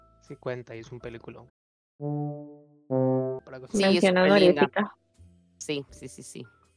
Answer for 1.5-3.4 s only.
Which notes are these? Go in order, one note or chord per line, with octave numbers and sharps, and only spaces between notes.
D3
C3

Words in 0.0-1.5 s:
Sí cuenta y es un peliculón.